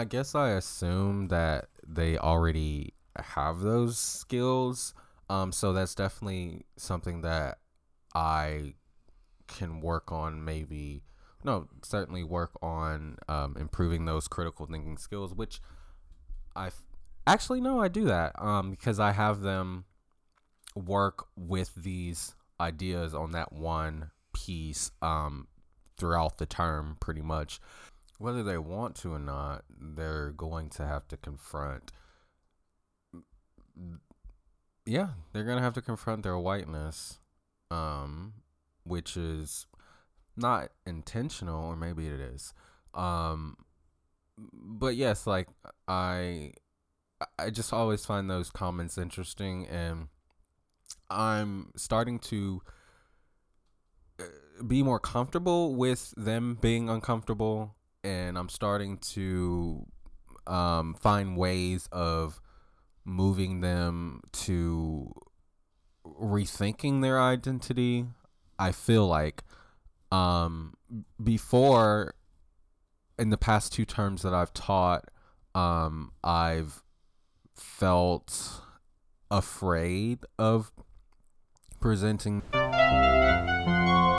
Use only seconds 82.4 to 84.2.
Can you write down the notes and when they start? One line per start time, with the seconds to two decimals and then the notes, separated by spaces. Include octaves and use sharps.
82.53 C3 D5
82.72 F5
82.78 E5
82.91 C2
83.03 F5
83.22 F#5
83.28 F2 F5
83.47 F#5
83.66 F3 C6
83.86 C#6